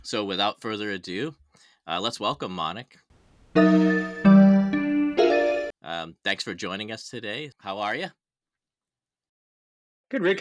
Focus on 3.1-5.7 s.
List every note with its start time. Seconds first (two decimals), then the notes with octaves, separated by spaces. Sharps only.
3.55 F#3 D#4 A#4 E5 D#6 A6
3.90 A6
4.24 E3 G3 D5
4.73 D4
5.17 F4 F#4 G#4 A#4 E5 F5
5.30 D5 A6 D#7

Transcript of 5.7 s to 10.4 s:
Um, thanks for joining us today. How are you? Good, Rick.